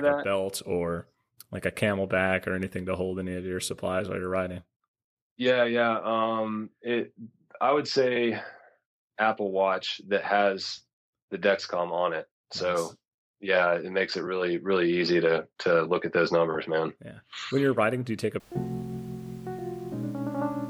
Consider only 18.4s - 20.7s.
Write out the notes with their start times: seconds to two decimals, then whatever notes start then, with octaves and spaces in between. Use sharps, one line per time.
18.52 F4
18.55 C#2 C3 F3 A3 F#4
19.47 F#4
19.58 F4
19.92 B2 G#3 C#4 D#4
20.03 D4
20.15 C#4
20.27 D4
20.34 C#4
20.42 D4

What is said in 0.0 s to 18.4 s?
a belt or like a CamelBak or anything to hold any of your supplies while you're riding. Yeah, yeah. Um, it. I would say Apple Watch that has the Dexcom on it. So Nice. yeah, it makes it really, really easy to to look at those numbers, man. Yeah. When you're riding, do you take a